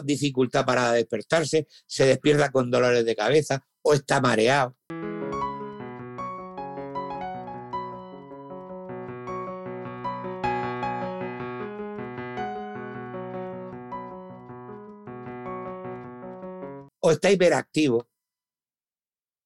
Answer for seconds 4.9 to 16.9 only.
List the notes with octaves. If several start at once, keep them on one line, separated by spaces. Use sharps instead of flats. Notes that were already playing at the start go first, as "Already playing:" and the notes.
Already playing: E3
G#3
C#3
C#6
G#3 B5
G#3
B2
B2
F#3 C#6
F#3
C#3 G#5
C#3
F#3 B5
F#3 G#5
F#5
B2
G#5
B2
F#3 B5
F#3
C#3
C#3
F#3
F#3
B2
B2
F#3 C#6
F#3
B2
B2
F#3 B5
F#3
B2 G#5
B2
F#3 G#5
F#3
B2
B2
G#3
G#3
B2
B2
G#3 F#5
G#3
B2
B2
F#3
F#3
B2
B2
F#3 B5
F#3
B2
B2
G#3
G#3
B2
B2
F#3 C#6
F#3
B2
B2
F#3
F#3
C#3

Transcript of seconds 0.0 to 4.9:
Dificultad para despertarse, se despierta con dolores de cabeza, o está mareado,